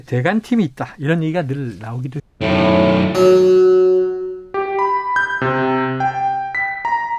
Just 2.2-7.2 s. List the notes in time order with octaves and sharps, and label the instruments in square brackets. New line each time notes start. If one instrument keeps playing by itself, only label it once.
[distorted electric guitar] F#2 D#3 [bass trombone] A2
[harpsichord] F#3
[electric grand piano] G4
B5
G6
C3
G5
B6
A#5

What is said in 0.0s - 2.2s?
대관팀이 있다 이런 얘기가 늘 나오기도